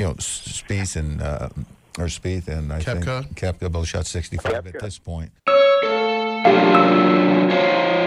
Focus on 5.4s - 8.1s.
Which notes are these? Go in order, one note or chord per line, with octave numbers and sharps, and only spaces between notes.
C#5 E6
A3 A4 F5
C#3 F3 F#3 A#3 D4 F4 G4 F5
E6
F3 D#4 F4 C5 C#5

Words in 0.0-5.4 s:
You know, S- Spieth and uh, or Spieth and I Koepka. think Koepka both shot 65 at this point.